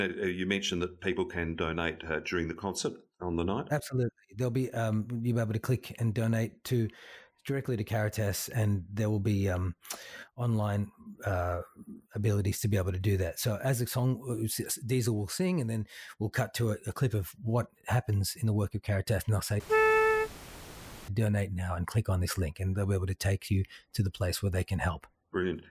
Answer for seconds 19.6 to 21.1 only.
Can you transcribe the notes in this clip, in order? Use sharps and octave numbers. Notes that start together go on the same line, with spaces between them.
A4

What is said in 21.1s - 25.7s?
donate now and click on this link, and they'll be able to take you to the place where they can help. Brilliant.